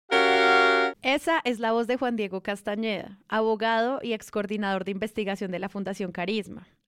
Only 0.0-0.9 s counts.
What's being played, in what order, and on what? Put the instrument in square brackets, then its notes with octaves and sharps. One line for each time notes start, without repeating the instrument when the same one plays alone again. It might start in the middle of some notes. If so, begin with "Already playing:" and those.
[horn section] C#4 F#4 G4 A#4 F5 F#5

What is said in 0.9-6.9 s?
Esa es la voz de Juan Diego Castañeda, abogado y ex coordinador de investigación de la Fundación Carisma.